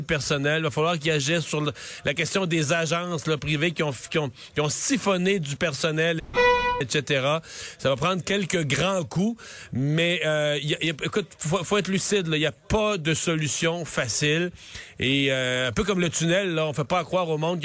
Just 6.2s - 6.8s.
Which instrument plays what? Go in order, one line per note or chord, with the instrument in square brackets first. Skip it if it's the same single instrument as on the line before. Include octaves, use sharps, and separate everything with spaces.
[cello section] B4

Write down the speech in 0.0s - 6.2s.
personnel. Il va falloir qu'il agisse sur la question des agences là, privées qui ont, qui, ont, qui ont siphonné du personnel,